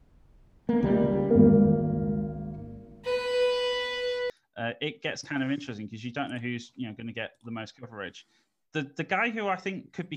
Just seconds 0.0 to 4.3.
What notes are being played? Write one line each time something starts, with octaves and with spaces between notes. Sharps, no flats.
A#3
C#2 G3
G#1 A#3
B4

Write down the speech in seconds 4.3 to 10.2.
uh, it gets kind of interesting because you don't know who's you know going to get the most coverage the the guy who I think could be